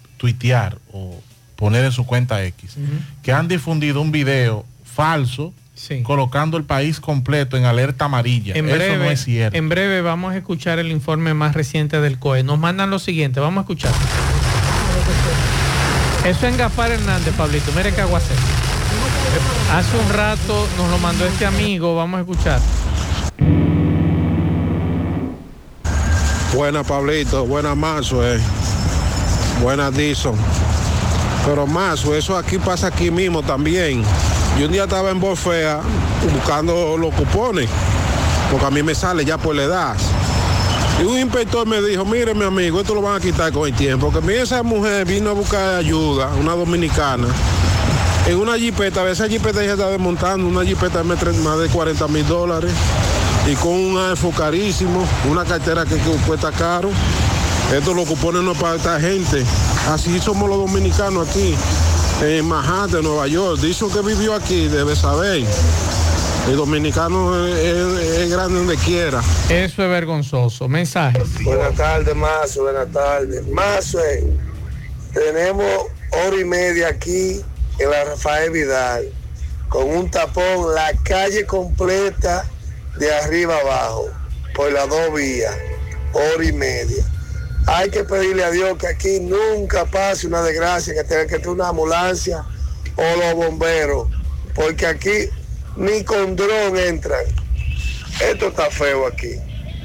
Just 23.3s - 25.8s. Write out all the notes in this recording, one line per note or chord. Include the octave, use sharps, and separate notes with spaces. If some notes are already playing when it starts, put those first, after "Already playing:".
E2 G2 D3